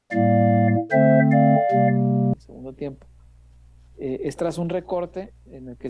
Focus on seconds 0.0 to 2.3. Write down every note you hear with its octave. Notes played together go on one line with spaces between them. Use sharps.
A2 G3 A#3 D5 F5
D3 A3 C4 C5 E5
D5 F5
C3 G3 A#3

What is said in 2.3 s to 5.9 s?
el segundo tiempo, eh, es tras un recorte en el que